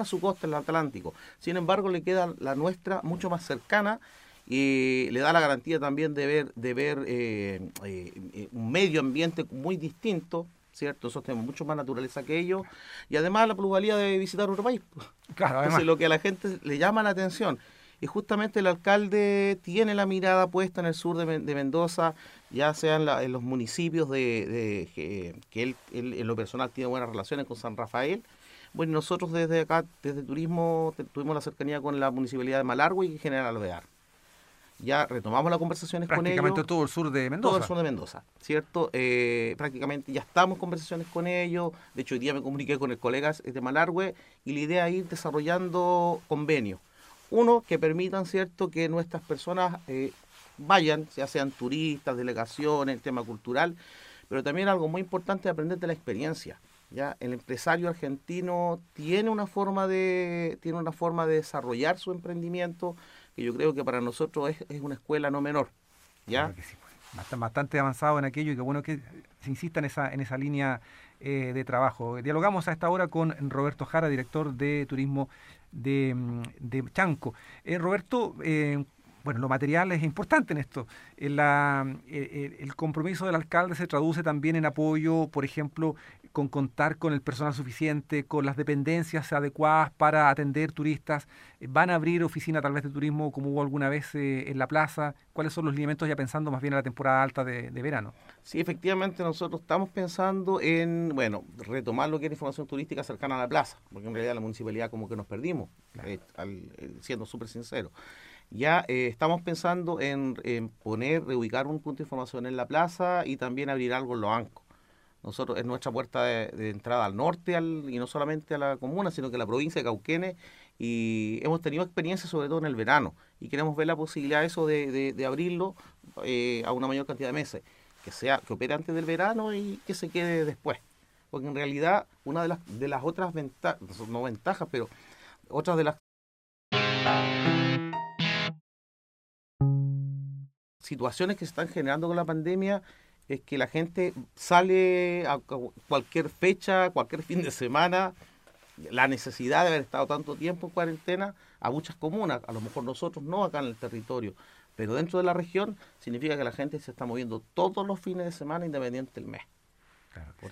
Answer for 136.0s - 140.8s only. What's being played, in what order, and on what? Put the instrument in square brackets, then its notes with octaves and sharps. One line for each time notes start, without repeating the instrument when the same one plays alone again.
[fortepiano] G#2 [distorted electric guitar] C3 C4
[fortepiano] G#1 F#5 G#5
E3
A#5
[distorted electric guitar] E3 G#3
[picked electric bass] C#3